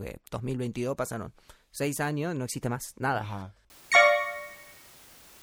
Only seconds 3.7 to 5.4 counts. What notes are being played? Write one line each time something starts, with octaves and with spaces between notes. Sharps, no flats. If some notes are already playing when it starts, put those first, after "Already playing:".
D5 F5 C#6 A#6 C#7